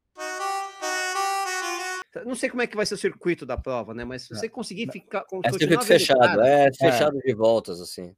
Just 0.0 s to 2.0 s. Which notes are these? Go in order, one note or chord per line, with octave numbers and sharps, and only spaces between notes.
D#4 F#4
G4
D#4 F#4
G4
F#4
F4
F#4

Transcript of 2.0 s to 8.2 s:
não sei como é que vai ser o circuito da prova, né? Mas se você conseguir ficar. É circuito fechado, cara, é fechado é. de voltas, assim.